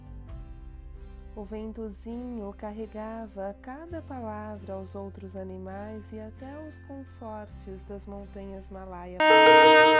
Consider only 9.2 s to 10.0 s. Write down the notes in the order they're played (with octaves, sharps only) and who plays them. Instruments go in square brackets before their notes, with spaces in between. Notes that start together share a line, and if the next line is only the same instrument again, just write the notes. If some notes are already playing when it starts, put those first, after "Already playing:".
Already playing: [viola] D#4
[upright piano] A4
A#4
A#4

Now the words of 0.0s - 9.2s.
O ventozinho carregava cada palavra aos outros animais e até aos confortes das montanhas Malaya